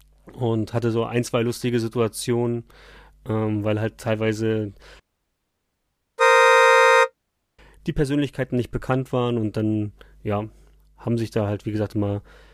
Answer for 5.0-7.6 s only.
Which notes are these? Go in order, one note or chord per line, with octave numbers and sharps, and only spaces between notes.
A#4 C5 D#6